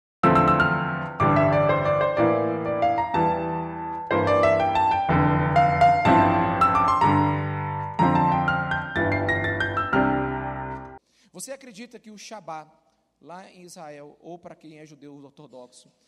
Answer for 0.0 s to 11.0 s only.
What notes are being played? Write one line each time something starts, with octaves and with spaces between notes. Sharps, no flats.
E2 D3 F3 A3 C4 E6
E6
E6
F6
A1 G2 D3 G3 D4 D6
E5
D5
C5
D5
C5
A2 E3 A#3 E4 D5
D5
F5
A#5
E2 E3 G3 A5
G2 E3 A#3 C5
D5
E5
G5
A5
G5
F1 E2 D3
F5
F5
A1 G2 F3 C4 E4 A5
E6
D6
C6
G2 D3 G3 A#5
F2 D3 F3 C4 A#5
A5
G5
F6
G6
G1 G2 E3 A6
C7
A#6
A6
G6
E6
C2 C3 G3 D4 F6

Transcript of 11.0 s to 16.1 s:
Você acredita que o Shabat, lá em Israel, ou para quem é judeu ortodoxo,